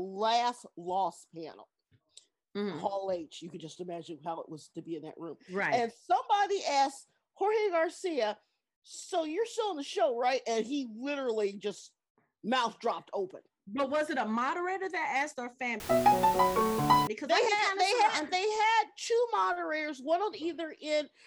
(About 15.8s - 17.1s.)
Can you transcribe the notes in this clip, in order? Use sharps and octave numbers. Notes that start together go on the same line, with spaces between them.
B2 E5
G#5
F#3
A5
F#3
B5
A3 C#6
D3
B5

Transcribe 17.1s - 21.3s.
Because they I had they sorta had they had two moderators, one on either end,